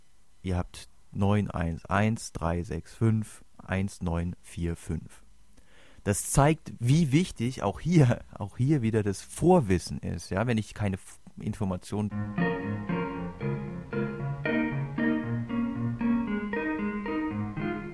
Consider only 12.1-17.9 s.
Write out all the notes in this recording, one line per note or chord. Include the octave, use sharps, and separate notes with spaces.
G#2
F3 C#4 A#4
G#2
F3 C#4 A#4
F2
C#3 G#3 F4 A#4
F2
C#3 G#3 F4 A#4
C#3
A#3 D#4 A#4 D#5
C#3
A#3 D#4 A#4 D#5
A#2
A#3 C#4
A#2
A#3 C#4
G#3
D#4 A#4
G#3
D#4 A#4
G#2
D#3 G#3 F4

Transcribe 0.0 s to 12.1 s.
Ihr habt 911365 1945. Das zeigt, wie wichtig auch hier, auch hier wieder das Vorwissen ist. Ja, wenn ich keine Informationen